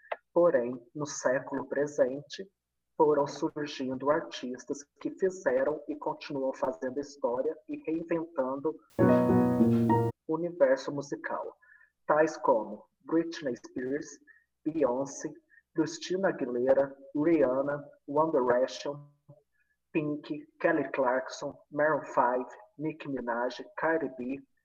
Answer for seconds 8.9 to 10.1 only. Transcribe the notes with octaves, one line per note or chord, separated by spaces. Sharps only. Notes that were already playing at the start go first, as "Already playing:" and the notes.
B2 F#3 B3 C#5
D#5
B2 F#3 B3
A#2 A#3
A#2 A#3 A#5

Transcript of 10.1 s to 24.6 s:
o universo musical, tais como Britney Spears, Beyoncé, Christina Aguilera, Rihanna, One Direction, Pink, Kelly Clarkson, Maroon 5, Nicki Minaj, Cardi B,